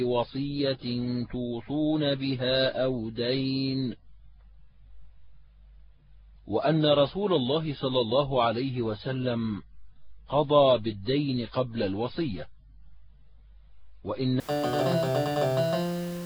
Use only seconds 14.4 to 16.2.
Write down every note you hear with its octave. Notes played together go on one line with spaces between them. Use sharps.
D3
B2
D3
C3
F3
E3
C3
D3
D3
D3
C3
E3
F3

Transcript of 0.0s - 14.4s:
وصية توصون بها أو دين. وأن رسول الله صلى الله عليه وسلم قضى بالدين قبل الوصية. وإن